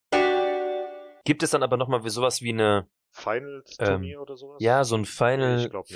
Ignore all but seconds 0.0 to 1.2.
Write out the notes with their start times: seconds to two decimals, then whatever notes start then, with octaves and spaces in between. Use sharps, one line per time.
0.12 D4 F#4 G4 D5